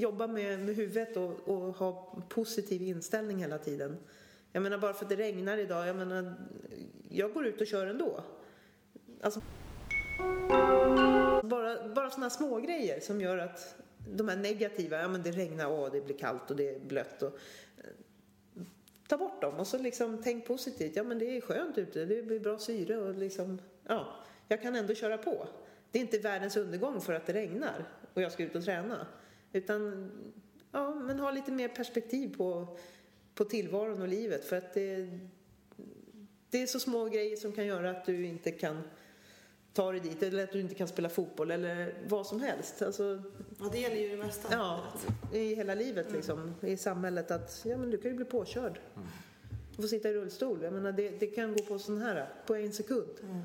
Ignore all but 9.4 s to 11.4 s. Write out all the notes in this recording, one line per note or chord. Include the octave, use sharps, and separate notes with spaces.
C#7
F#4
C4 G4 C5 G#5 B5 E6
G#4 C#6 F#6 F7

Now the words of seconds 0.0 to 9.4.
jobba med, med huvudet och, och ha positiv inställning hela tiden. Jag menar bara för att det regnar idag, jag menar, jag går ut och kör ändå. Alltså